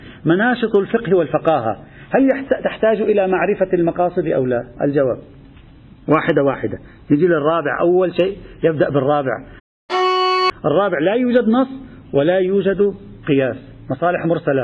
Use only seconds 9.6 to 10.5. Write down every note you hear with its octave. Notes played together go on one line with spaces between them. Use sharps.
F#4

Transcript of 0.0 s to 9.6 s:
مناشط الفقه والفقاهة. هل تحتاج إلى معرفة المقاصد أو لا؟ الجواب. واحدة واحدة. نجي للرابع أول شيء يبدأ بالرابع.